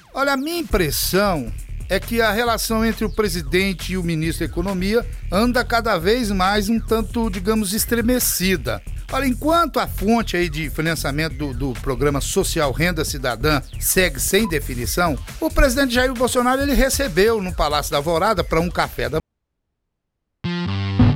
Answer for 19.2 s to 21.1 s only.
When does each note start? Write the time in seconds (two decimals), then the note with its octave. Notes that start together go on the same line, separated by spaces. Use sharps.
20.45 F3
20.66 G2
20.99 F1 D2 G#2 B3 D4